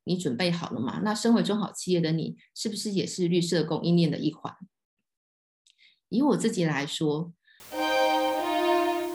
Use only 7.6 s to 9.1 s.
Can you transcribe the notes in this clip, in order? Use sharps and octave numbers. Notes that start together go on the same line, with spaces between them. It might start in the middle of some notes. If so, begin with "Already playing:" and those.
D#4 C5 G5
D#4 F4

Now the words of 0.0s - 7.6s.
你准备好了吗？那身为中好企业的你，是不是也是绿色供应链的一环？以我自己来说，